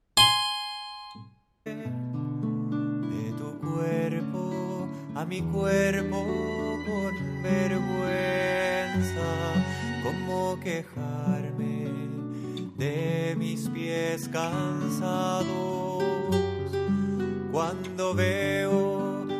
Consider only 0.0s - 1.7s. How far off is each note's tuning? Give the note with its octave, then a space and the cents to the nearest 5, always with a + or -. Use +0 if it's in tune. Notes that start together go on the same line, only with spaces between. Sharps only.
G#5 +0 C6 +0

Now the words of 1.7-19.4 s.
De tu cuerpo a mi cuerpo con vergüenza, como quejar mis pies cansados cuando veo